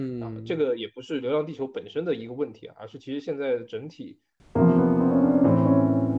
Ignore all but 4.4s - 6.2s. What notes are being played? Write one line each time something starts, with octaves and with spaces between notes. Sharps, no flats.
E2 C3 F3 A#3
B3
C4
C#4
D4
C#4
A2 E3 C4
C#4